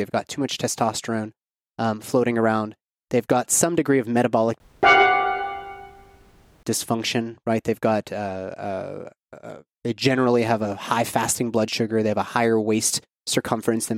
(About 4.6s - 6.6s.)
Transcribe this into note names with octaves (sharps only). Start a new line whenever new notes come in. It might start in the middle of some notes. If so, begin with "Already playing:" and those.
G4 F5 F#5